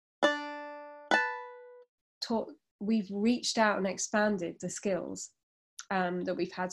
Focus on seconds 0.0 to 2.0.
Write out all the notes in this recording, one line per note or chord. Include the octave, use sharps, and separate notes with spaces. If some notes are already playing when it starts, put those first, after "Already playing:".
D4 D5
B4 A5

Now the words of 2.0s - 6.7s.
taught we've reached out and expanded the skills um, that we've had.